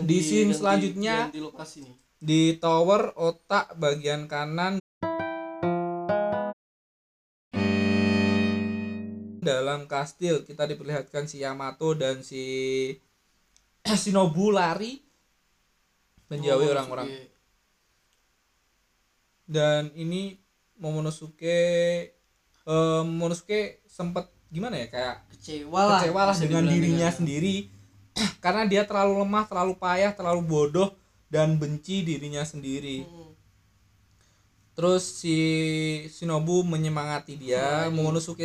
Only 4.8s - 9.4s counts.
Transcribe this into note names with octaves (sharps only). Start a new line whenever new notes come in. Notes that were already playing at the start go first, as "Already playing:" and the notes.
E4
G5
F3
G#3
B3
G2 A3 D#5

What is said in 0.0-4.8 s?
Di scene ganti- selanjutnya- ganti lokasi nih. di tower otak bagian kanan